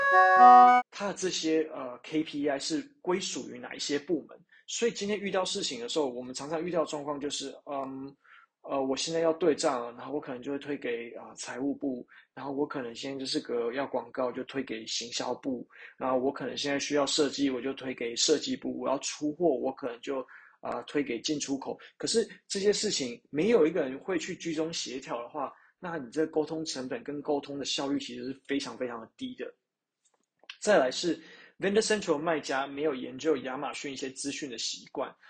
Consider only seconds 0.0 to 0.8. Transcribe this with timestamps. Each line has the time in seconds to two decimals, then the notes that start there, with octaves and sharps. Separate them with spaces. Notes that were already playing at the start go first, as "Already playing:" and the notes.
Already playing: C#5
0.12 F#4
0.39 B3
0.67 F#5